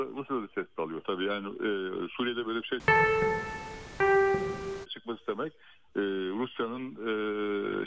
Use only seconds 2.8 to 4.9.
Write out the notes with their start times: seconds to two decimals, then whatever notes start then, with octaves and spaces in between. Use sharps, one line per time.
2.88 A4
4.00 G4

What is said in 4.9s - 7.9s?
çıkması demek e, Rusya'nın e,